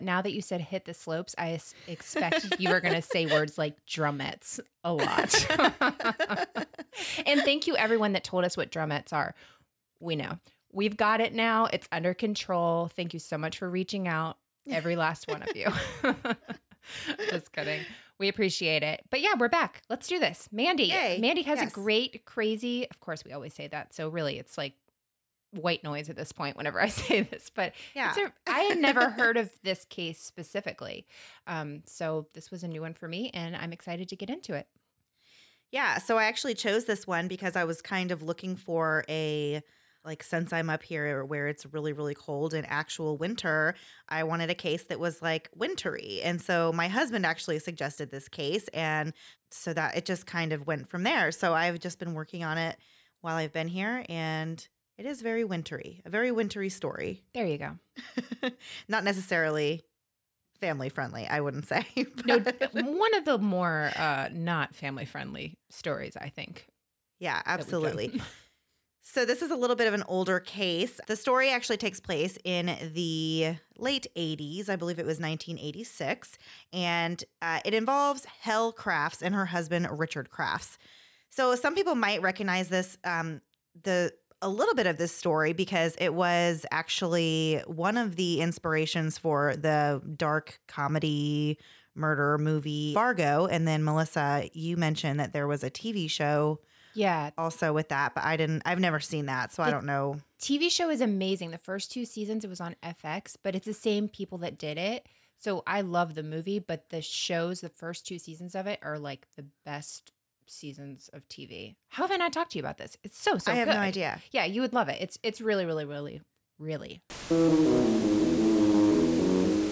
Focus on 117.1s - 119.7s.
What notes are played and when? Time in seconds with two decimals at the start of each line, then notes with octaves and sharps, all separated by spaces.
117.31 E3
117.48 D#3
117.66 B2
117.84 A2
118.02 G#2
118.20 E2
118.38 A2
118.55 G#2
118.74 G#2
118.91 E2
119.18 F#2
119.44 G#2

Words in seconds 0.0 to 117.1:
now that you said hit the slopes, I s- expect you were going to say words like drumettes a lot. and thank you, everyone that told us what drumettes are. We know. We've got it now. It's under control. Thank you so much for reaching out, every last one of you. Just kidding. We appreciate it. But yeah, we're back. Let's do this. Mandy. Yay. Mandy has Yes. a great, crazy, of course, we always say that. So really, it's like white noise at this point whenever I say this. But Yeah. a, I had never heard of this case specifically. Um, so this was a new one for me, and I'm excited to get into it. Yeah, so I actually chose this one because I was kind of looking for a like since I'm up here where it's really really cold in actual winter, I wanted a case that was like wintry. And so my husband actually suggested this case and so that it just kind of went from there. So I've just been working on it while I've been here and it is very wintry. A very wintry story. There you go. Not necessarily family friendly, I wouldn't say. No, one of the more uh, not family friendly stories, I think. Yeah, absolutely. so this is a little bit of an older case. The story actually takes place in the late 80s. I believe it was 1986. And uh, it involves Helle Crafts and her husband, Richard Crafts. So some people might recognize this, um, the a little bit of this story because it was actually one of the inspirations for the dark comedy murder movie Fargo. And then Melissa, you mentioned that there was a TV show Yeah, also with that, but I didn't, I've never seen that. So I don't know. TV show is amazing. The first two seasons it was on FX, but it's the same people that did it. So I love the movie, but the shows, the first two seasons of it are like the best seasons of TV. How have I not talked to you about this? It's so so I have good. no idea. Yeah, you would love it. It's it's really really really really